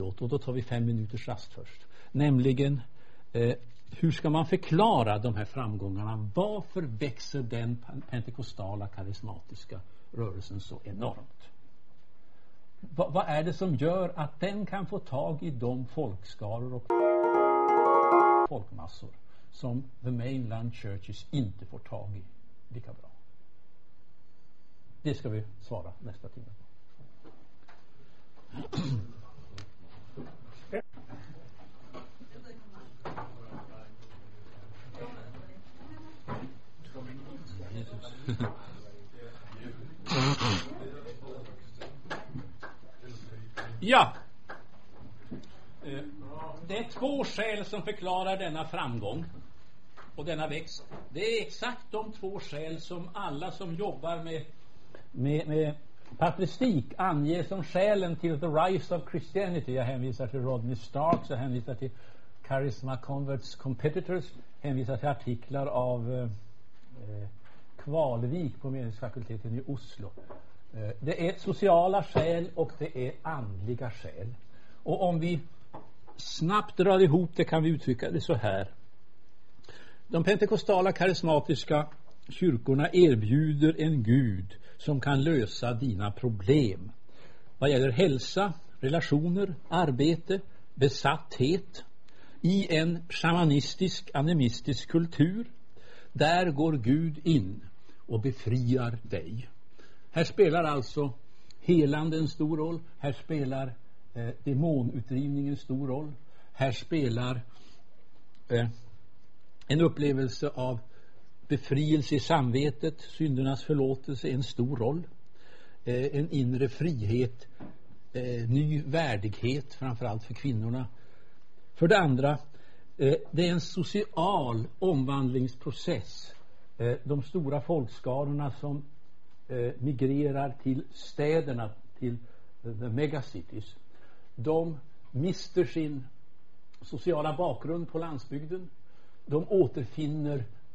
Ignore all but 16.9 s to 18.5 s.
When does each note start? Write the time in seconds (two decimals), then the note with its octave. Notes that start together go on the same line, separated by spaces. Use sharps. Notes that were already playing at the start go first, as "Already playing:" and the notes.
Already playing: F4 G#4 A#4
16.99 D#5
17.23 A#4
17.34 G#3 C#4 F4 G#4
17.68 G#4
17.77 A#4
17.85 C#5
17.94 A#4
18.03 G#4
18.12 F4
18.20 G#4